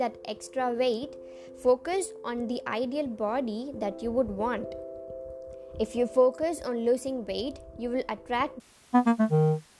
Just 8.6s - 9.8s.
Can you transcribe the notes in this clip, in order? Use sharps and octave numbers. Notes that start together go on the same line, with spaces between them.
B3
A#3
A3
D#3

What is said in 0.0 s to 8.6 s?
that extra weight, focus on the ideal body that you would want. If you focus on losing weight, you will attract